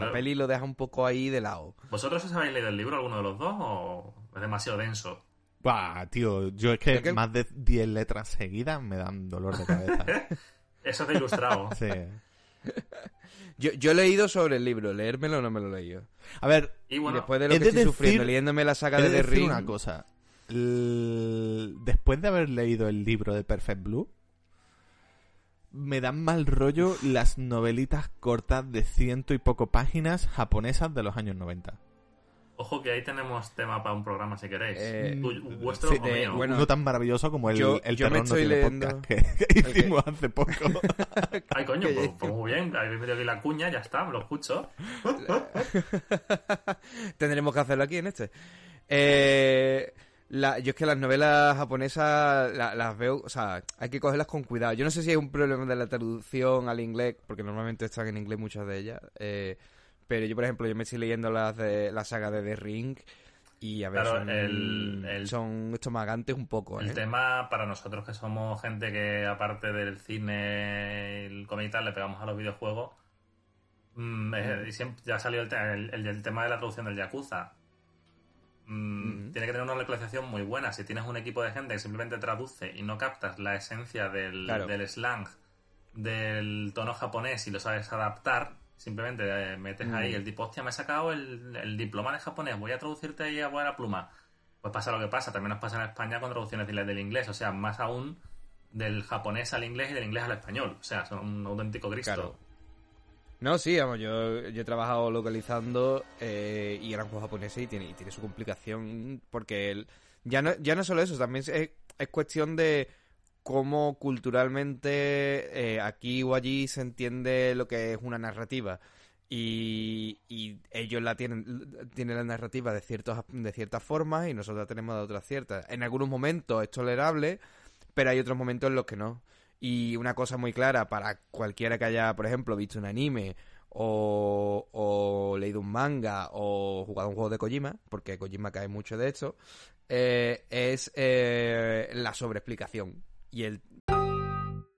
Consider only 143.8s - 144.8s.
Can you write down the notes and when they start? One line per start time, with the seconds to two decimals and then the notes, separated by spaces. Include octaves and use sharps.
143.88 G1 G4 D#6